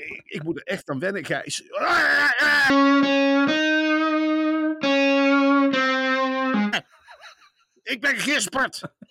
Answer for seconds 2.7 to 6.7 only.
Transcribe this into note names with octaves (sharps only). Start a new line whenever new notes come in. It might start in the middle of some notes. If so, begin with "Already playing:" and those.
Already playing: C#4
C#4
D#4
C#4
C4
G#3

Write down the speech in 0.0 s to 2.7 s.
ik, moet er echt aan wennen, Gijs.